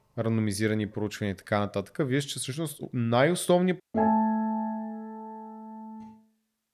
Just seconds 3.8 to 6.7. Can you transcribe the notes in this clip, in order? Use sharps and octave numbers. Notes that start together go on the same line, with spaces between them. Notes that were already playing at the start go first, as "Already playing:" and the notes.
A3 A4 E5 G#5 A5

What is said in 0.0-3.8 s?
рандомизирани проучвания и така нататък, виж, че всъщност най-основният